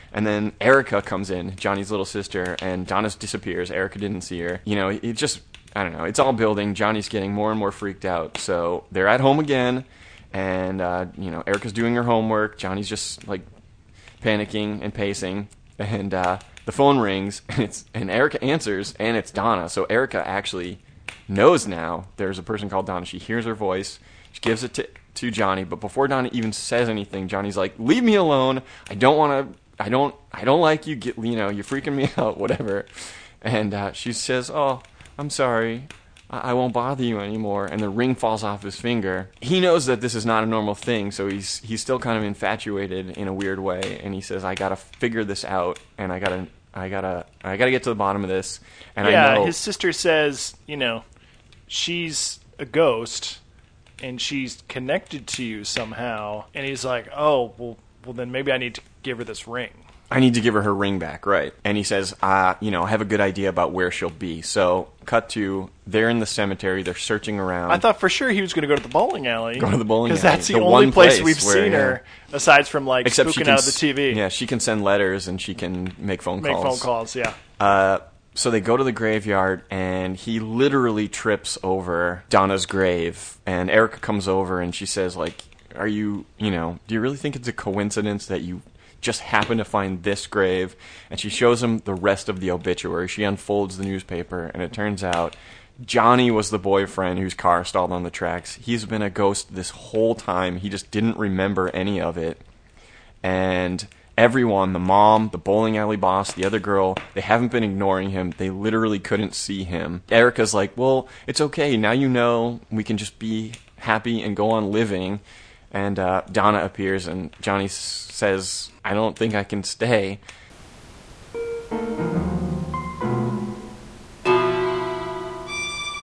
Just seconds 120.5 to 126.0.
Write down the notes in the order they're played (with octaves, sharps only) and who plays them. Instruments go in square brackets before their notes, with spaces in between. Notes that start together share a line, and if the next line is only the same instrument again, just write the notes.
[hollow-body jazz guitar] A#4
A3 A#3 D#4 A4
E3 F3 A#3 D#4
D#2 F3 F#3
C6
B2 G#3 A3 F4 B4 B5
[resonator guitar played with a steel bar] B2 F3 [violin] E4 [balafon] F#4
[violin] D6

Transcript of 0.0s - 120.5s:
And then Erica comes in, Johnny's little sister, and Donna disappears. Erica didn't see her. You know, it just, I don't know. It's all building. Johnny's getting more and more freaked out. So they're at home again, and, uh, you know, Erica's doing her homework. Johnny's just, like, panicking and pacing. And uh, the phone rings, and, it's, and Erica answers, and it's Donna. So Erica actually knows now there's a person called Donna. She hears her voice. She gives it to to Johnny, but before Donna even says anything, Johnny's like, "Leave me alone. I don't want to. I don't. I don't like you. Get you know, you're freaking me out. Whatever." And uh, she says, "Oh, I'm sorry. I-, I won't bother you anymore." And the ring falls off his finger. He knows that this is not a normal thing, so he's he's still kind of infatuated in a weird way. And he says, "I gotta figure this out, and I gotta." I gotta, I gotta get to the bottom of this, and I yeah, know his sister says, you know, she's a ghost and she's connected to you somehow. And he's like, oh, well, well, then maybe I need to give her this ring. I need to give her her ring back, right? And he says, uh, you know, I have a good idea about where she'll be. So, cut to, they're in the cemetery, they're searching around. I thought for sure he was going to go to the bowling alley. Go to the bowling alley. Because that's the, The only place, place we've where, seen her, aside from like Except spooking can out of the TV. Yeah, she can send letters and she can make phone Make calls. Make phone calls, yeah. Uh, so they go to the graveyard, and he literally trips over Donna's grave. And Erica comes over, and she says, "Like, are you, you know, do you really think it's a coincidence that you just happen to find this grave?" And she shows him the rest of the obituary. She unfolds the newspaper, and it turns out. Johnny was the boyfriend whose car stalled on the tracks. He's been a ghost this whole time. He just didn't remember any of it and everyone the mom the bowling alley boss the other girl they haven't been ignoring him. They literally couldn't see him. Erica's like well it's okay. Now you know. We can just be happy and go on living. And uh, donna appears and johnny says i don't think i can stay.